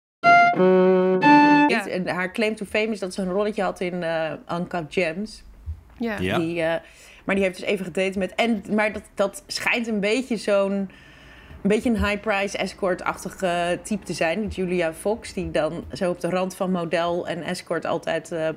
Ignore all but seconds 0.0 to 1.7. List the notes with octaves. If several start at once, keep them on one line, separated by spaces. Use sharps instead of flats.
F5
F#3
D4 A5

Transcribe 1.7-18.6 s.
Ja. En haar claim to fame is dat ze een rolletje had in uh, Uncut Gems. Ja. Ja. Die, uh, maar die heeft dus even gedate met... En, maar dat, dat schijnt een beetje zo'n... Een beetje een high-price escort-achtige type te zijn. Die Julia Fox, die dan zo op de rand van model en escort altijd uh,